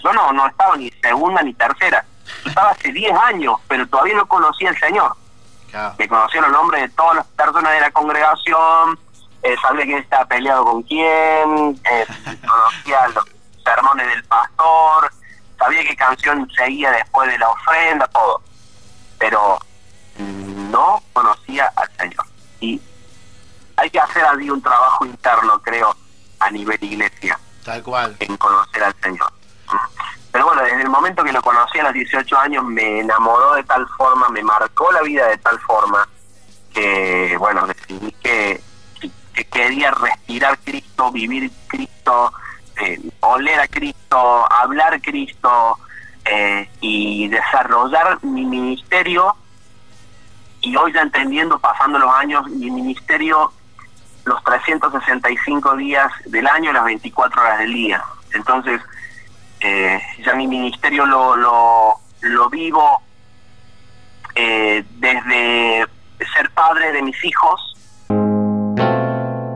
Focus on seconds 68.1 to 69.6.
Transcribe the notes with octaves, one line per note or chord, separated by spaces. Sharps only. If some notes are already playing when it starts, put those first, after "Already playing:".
Already playing: G#2 G#3 C4
B2 A3 C4 F4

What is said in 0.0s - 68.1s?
Yo no, no estaba ni segunda ni tercera. estaba hace 10 años, pero todavía no conocía al Señor. Me conocía los nombres de todas las personas de la congregación, eh, sabía quién estaba peleado con quién, conocía los sermones del pastor, sabía qué canción seguía después de la ofrenda, todo, pero no conocía al Señor. Y hay que hacer allí un trabajo interno, creo, a nivel iglesia. Tal cual. En conocer al Señor. Pero bueno, desde el momento que lo conocí a los 18 años me enamoró de tal forma, me marcó la vida de tal forma que, bueno, decidí que, que quería respirar Cristo, vivir Cristo, eh, oler a Cristo, hablar Cristo eh, y desarrollar mi ministerio. Y hoy ya entendiendo, pasando los años, mi ministerio los 365 días del año, las 24 horas del día. Entonces, eh, ya mi ministerio lo, lo, lo vivo desde ser padre de mis hijos,